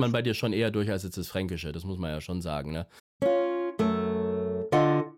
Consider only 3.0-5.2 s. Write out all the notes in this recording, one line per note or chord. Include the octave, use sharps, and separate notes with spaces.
C#4 F4
F#2 A3
D3 F4 D#5 F#5